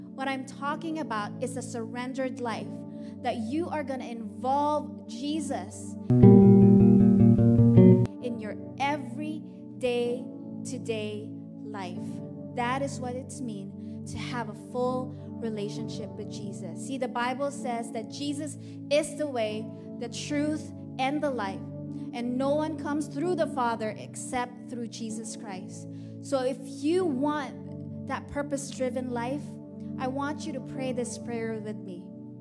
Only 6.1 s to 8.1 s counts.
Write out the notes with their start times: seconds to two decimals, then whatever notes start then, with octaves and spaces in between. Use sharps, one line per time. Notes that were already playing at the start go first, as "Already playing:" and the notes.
Already playing: B2
6.23 A#2 G3
6.42 A#2
6.62 A#2
6.80 A#2
7.00 A#2
7.20 A#2
7.38 A#2
7.58 A#2
7.76 B2 F#3